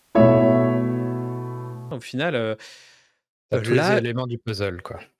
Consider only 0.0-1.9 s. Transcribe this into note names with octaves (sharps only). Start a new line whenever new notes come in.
B2 A3 E4 C#5 E5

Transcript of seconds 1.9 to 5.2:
Au final, tous les éléments du puzzle, quoi.